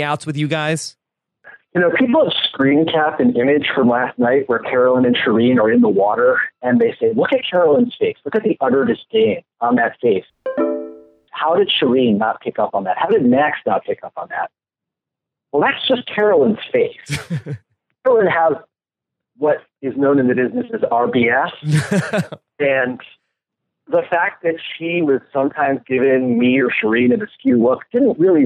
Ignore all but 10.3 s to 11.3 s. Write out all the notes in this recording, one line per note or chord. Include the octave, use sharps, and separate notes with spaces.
C5
C4 E4 A4 D5